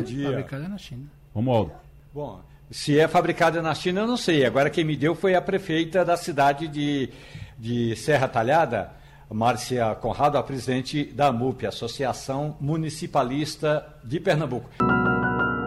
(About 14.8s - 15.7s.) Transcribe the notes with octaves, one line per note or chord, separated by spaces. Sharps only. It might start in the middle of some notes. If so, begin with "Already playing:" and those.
Already playing: C#2 B2 F#3 B5 E6
F6
F6
F#6
F6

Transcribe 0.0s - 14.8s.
Dia. Fabricada na China. Romualdo. Bom, se é fabricada na China, eu não sei. Agora quem me deu foi a prefeita da cidade de, de Serra Talhada, Márcia Conrado, a presidente da MUP, Associação Municipalista de Pernambuco.